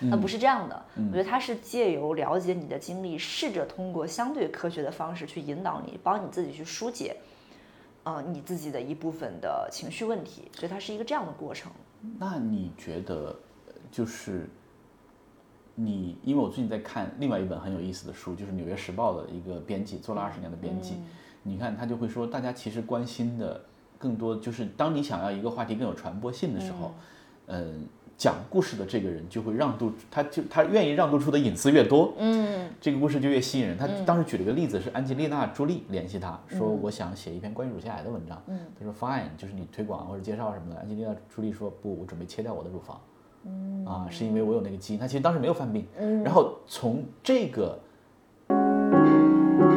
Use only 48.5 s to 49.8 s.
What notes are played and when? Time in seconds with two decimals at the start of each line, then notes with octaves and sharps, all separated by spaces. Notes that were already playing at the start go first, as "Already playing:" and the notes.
Already playing: G#3 C#4 F#4
48.92 D#3 F#3 C#4
49.58 D#3 F#3 C#4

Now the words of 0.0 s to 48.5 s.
它不是这样的。我觉得它是借由了解你的经历，试着通过相对科学的方式去引导你，帮你自己去疏解。呃，你自己的一部分的情绪问题，所以它是一个这样的过程。那你觉得，呃就是你，因为我最近在看另外一本很有意思的书，就是《纽约时报》的一个编辑，做了二十年的编辑。你看他就会说，大家其实关心的更多就是，当你想要一个话题更有传播性的时候，嗯、讲故事的这个人就会让渡，他就他愿意让渡出的隐私越多，嗯这个故事就越吸引人。他当时举了个例子，是安吉丽娜·朱莉联系他说，我想写一篇关于乳腺癌的文章。嗯他说 fine，就是你推广或者介绍什么的。安吉丽娜·朱莉说不，我准备切掉我的乳房。嗯啊，是因为我有那个基因。他其实当时没有犯病。嗯然后从这个